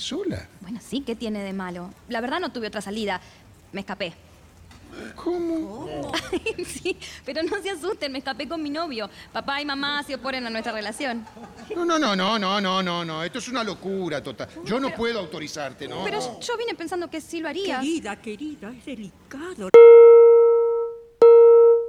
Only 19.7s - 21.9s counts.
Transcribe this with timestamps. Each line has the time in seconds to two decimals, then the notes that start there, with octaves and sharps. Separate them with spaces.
19.74 A#4
21.22 A#4